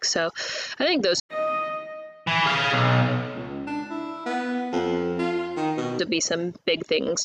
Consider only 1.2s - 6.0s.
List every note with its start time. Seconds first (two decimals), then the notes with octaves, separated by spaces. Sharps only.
1.31 D#5
2.27 E3
2.46 G#4 F5
2.73 B1
3.35 C#2
3.67 D4
3.90 E4
4.26 B3
4.72 F2
5.19 F4
5.57 D#3
5.78 B2